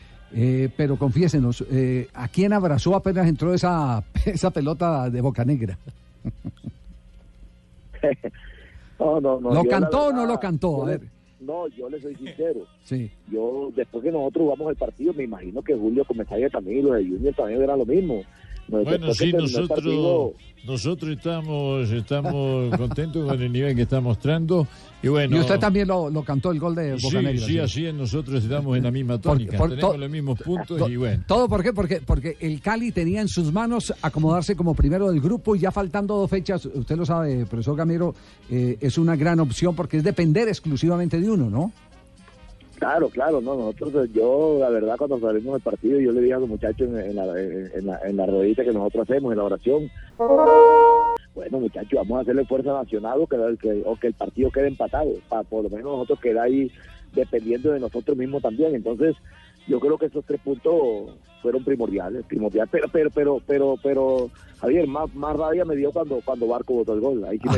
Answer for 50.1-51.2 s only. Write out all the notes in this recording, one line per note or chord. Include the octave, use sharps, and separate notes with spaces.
A#3
C#4
D#4
A#4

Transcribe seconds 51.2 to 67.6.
bueno, muchachos, vamos a hacerle fuerza nacional o que, que- o que el partido quede empatado, para por lo menos nosotros quedar ahí dependiendo de nosotros mismos también. Entonces, yo creo que esos tres puntos fueron primordiales, primordiales, pero, pero, pero, pero, pero, Javier, más, más rabia me dio cuando, cuando Barco botó el gol, ahí sí me